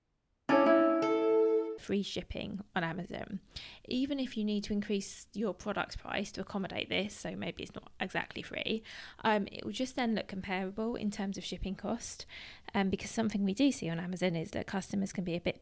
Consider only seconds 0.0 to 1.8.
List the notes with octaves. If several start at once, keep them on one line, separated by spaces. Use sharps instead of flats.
C#4 D4 E4 C#5
E4
A4